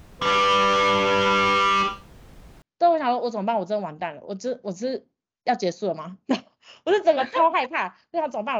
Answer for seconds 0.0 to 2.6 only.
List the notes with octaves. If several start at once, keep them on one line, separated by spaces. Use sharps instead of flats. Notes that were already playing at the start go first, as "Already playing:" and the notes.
G3 D4 B4